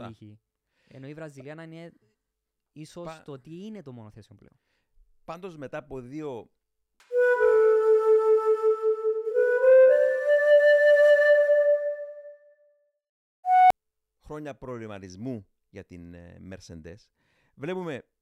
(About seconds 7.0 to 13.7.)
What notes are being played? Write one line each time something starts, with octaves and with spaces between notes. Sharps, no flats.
B4
A4
A4
B4
C5
D5
F#5